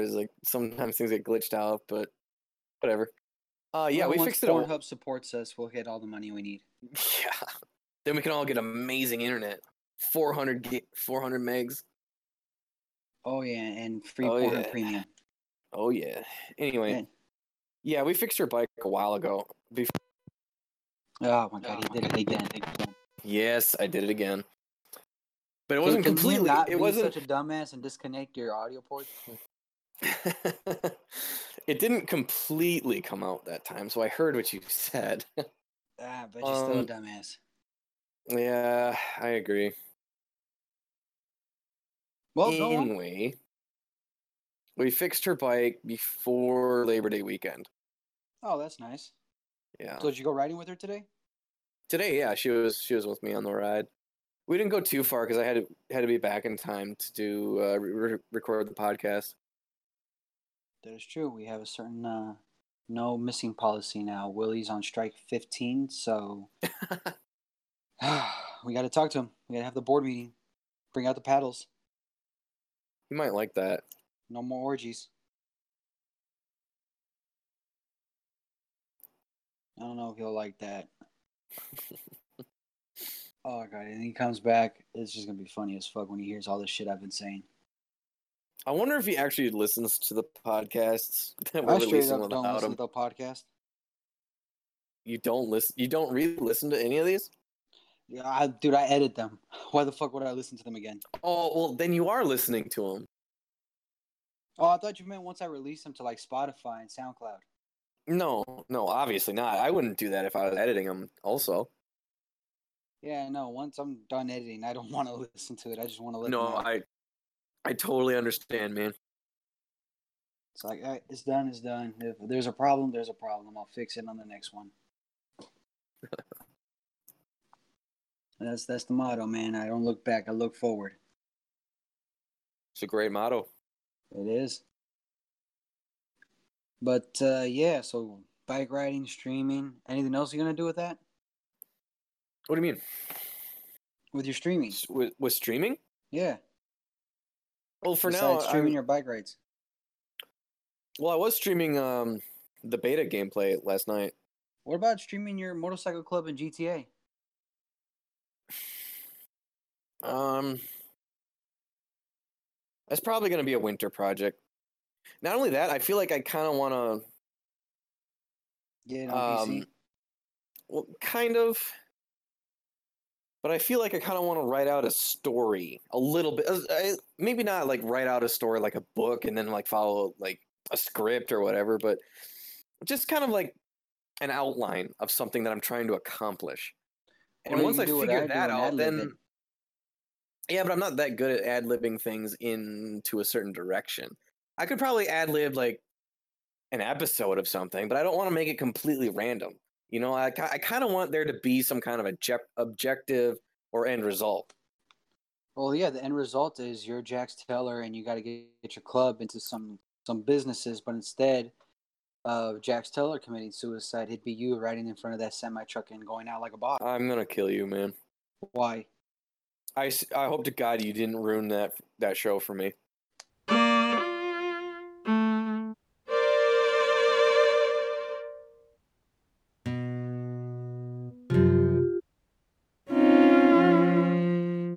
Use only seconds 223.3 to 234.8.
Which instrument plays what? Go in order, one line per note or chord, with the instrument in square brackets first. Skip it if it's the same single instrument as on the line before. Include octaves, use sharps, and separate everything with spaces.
[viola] A#3 D5
F4
A3
[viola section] A#4 C5 D5
[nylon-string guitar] B2
[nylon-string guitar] F#2 F3 [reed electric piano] C3 [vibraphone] F4 G4
[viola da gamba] C4 D#4 [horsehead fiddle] C#4 F4
[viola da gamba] F3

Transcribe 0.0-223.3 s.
Is like sometimes things get glitched out, but whatever. Uh, yeah, Well, we fixed it. all. Pornhub supports us. We'll get all the money we need. Yeah. Then we can all get amazing internet. 400 gig, 400 megs. Oh yeah, and free Oh, Pornhub yeah. Premium. Oh yeah. Anyway, Man. yeah, we fixed her bike a while ago. Bef- Oh my god, he did it again. yes, I did it again. But it wasn't completely. Not It wasn't. such a dumbass and disconnect your audio ports. it didn't completely come out that time, so I heard what you said. Ah, but you're still a Um, dumbass. yeah, I agree. Well, anyway, we fixed her bike before Labor Day weekend. Oh, that's nice. Yeah. So did you go riding with her today? Today, yeah, she was she was with me on the ride. We didn't go too far because I had to had to be back in time to do uh, re- record the podcast. That is true. We have a certain uh, no missing policy now. Willy's on strike 15, so we got to talk to him. We got to have the board meeting. Bring out the paddles. You might like that. No more orgies. I don't know if he'll like that. oh god! And he comes back. It's just gonna be funny as fuck when he hears all this shit I've been saying. I wonder if he actually listens to the podcasts that we're I straight up don't without listen him. to the podcast. You don't listen. You don't really listen to any of these. Yeah, I, dude, I edit them. Why the fuck would I listen to them again? Oh well, then you are listening to them. Oh, I thought you meant once I release them to like Spotify and SoundCloud. No, no, obviously not. I wouldn't do that if I was editing them. Also, Yeah, no. Once I'm done editing, I don't want to listen to it. I just want to let. no. I, I totally understand, man. It's like eh, it's done. It's done. If there's a problem, there's a problem. I'll fix it on the next one. that's that's the motto, man. I don't look back. I look forward. It's a great motto. It is. But uh, yeah, so bike riding, streaming. Anything else you're gonna do with that? What do you mean? with your streaming. S- With, with streaming? Yeah. Well, for now, Besides streaming I'm- your bike rides. well, I was streaming um the beta gameplay last night. What about streaming your motorcycle club in GTA? Um, that's probably going to be a winter project. Not only that, I feel like I kind of want to, Get it on PC. Um, well, kind of, but I feel like I kind of want to write out a story a little bit. Uh, I, maybe not like write out a story like a book and then like follow like a script or whatever, but just kind of like an outline of something that I'm trying to accomplish. And Or once I figure I that out, then yeah, but I'm not that good at ad libbing things into a certain direction. I could probably ad lib like an episode of something, but I don't want to make it completely random. You know, I, I kind of want there to be some kind of object, objective or end result. Well, yeah, the end result is you're Jax Teller and you got to get, get your club into some some businesses, but instead of Jax Teller committing suicide, it'd be you riding in front of that semi truck and going out like a boss. I'm gonna kill you, man. Why? I, I hope to God you didn't ruin that that show for me.